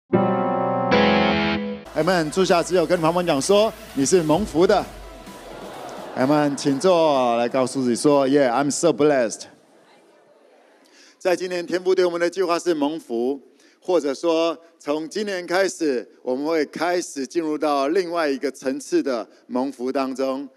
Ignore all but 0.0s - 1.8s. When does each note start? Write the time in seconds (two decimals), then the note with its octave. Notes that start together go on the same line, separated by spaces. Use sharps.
0.12 B2 F#3 G3 C4 F4
0.92 G#3 E4 G#4 B4 G#6